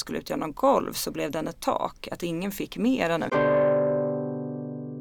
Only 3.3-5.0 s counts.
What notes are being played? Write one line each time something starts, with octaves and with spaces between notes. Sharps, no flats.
B2 D3 G4 C5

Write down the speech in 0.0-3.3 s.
skulle utgöra någon golv så blev den ett tak, att ingen fick mer än en